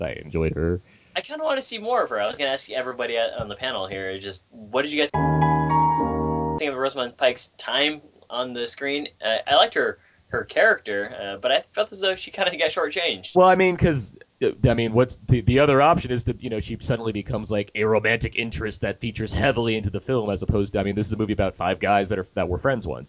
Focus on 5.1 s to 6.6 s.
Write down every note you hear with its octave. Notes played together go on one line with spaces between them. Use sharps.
D#2 D#3 A#3 C#4 G#5 B5
G#5 B5
A#5 C#6
D#2 D#3 A#3 C#4